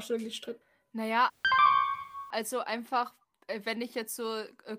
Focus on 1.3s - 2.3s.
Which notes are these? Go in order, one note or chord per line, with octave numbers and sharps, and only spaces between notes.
G6
C6
D6
C#6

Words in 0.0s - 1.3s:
schon gestritten. Naja,